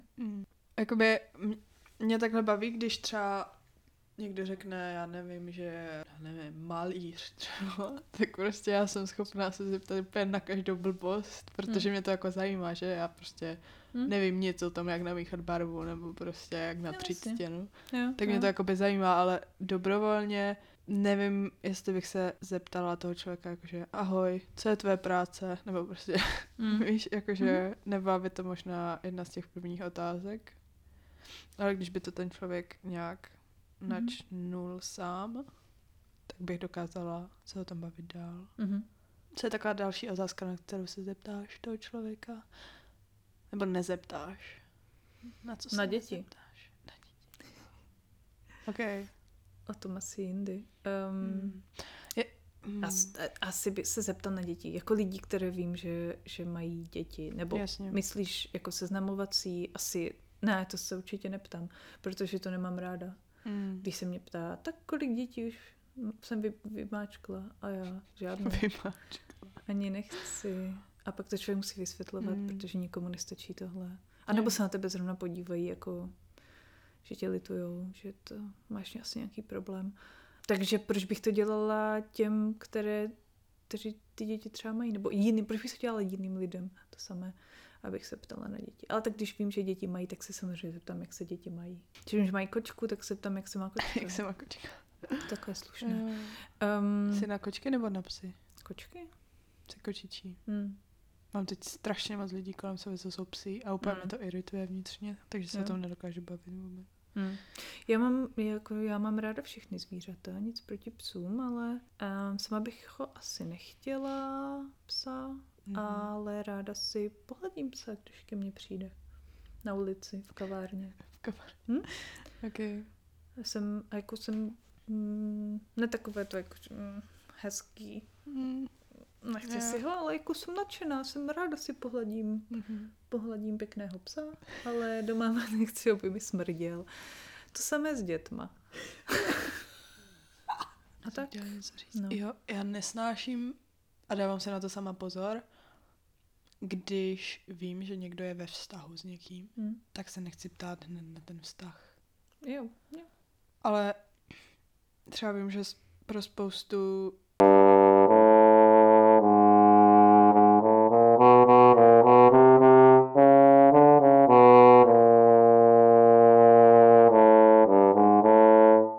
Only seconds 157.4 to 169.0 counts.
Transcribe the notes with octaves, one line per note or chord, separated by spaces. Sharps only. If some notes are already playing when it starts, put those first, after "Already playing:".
Already playing: G2
A2
G#2
G#2
A2
A#2
B2
B2
A#2
B2
C3
C3
C#3
D3
C#3
B2
A#2
A2
G2
G#2
A2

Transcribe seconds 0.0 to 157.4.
Mm. Jakoby mě takhle baví, když třeba někdo řekne, já nevím, že, já nevím, malíř třeba, tak prostě já jsem schopná se zeptat úplně na každou blbost, protože Hmm. mě to jako zajímá, že já prostě Hm? nevím nic o tom, jak namíchat barvu, nebo prostě jak No, natřít stěnu. Jo, Tak mě to jakoby zajímá, ale dobrovolně nevím, jestli bych se zeptala toho člověka, jakože ahoj, co je tvoje práce, nebo prostě Mm. Víš, jakože nebyla by to možná jedna z těch prvních otázek. Ale když by to ten člověk nějak Mhm. načnul sám, tak bych dokázala se o tom bavit dál. Mhm. Co je taková další otázka, na kterou se zeptáš toho člověka? Nebo nezeptáš? Na co se Na děti. nezeptáš? Na děti. OK. O tom asi jindy. Um, Mm. Je, mm, As, asi by se zeptal na děti, jako lidí, které vím, že, že mají děti. Nebo Jasně. myslíš jako seznamovací? Asi ne, to se určitě neptám, protože to nemám ráda. mm. Když se mě ptá, tak kolik dětí už jsem vy, vymáčkla a já žádnou. Vymáč. Ani nechci. A pak to člověk musí vysvětlovat, Mm. protože nikomu nestačí tohle. A nebo se na tebe zrovna podívají, jako, že tě litujou, že to máš asi nějaký problém. Takže proč bych to dělala těm, které, kteří ty děti třeba mají, nebo jiným, proč bych to dělala jiným lidem, to samé, abych se ptala na děti. Ale tak když vím, že děti mají, tak se samozřejmě zeptám, jak se děti mají. Když vím, že mají kočku, tak se ptám, jak se má kočka. Jak se má kočka? Takové slušné. Um, Jsi na kočky nebo na psy? kočky? Jsi kočičí. Hmm. Mám teď strašně moc lidí kolem sebe, co jsou psí a úplně Mm. mě to irituje vnitřně, takže se Jo. o tom nedokážu bavit vůbec. Hmm. Já, mám, jako, já mám ráda všechny zvířata, nic proti psům, ale um, sama bych ho asi nechtěla psa, Mhm. ale ráda si pohledím psa, když ke mně přijde. Na ulici, v kavárně. V kabar. Hm? Ok. Já jsem, jako jsem, mm, ne takové to jako mm, hezký, Mm. Nechci Jo. si ho, ale jako jsem nadšená, jsem ráda si pohledím, Mhm. pohledím pěkného psa, ale doma nechci, aby mi smrděl. To samé s dětma. A tak? No. Jo, já nesnáším a dávám se na to sama pozor, když vím, že někdo je ve vztahu s někým, Hm. tak se nechci ptát hned na ten vztah. Jo, jo. Ale třeba vím, že pro spoustu